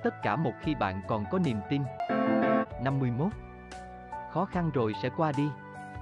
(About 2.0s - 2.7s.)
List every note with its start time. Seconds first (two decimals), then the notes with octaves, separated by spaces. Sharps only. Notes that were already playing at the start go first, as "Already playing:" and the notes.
Already playing: F5
2.09 A3 C4
2.26 A2
2.42 A3 C4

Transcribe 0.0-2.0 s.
tất cả một khi bạn còn có niềm tin?